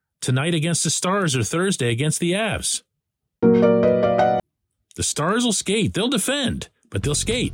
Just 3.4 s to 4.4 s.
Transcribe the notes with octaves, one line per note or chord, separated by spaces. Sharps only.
A#2 F#3 A#3 A#4
A#4 D5
B4 D#5
D5 F5
D#5 F#5